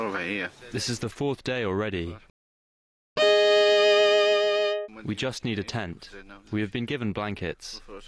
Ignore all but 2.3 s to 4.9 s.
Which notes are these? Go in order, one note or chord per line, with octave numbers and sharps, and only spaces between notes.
G#4 D#5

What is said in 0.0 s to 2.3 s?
This is the fourth day already.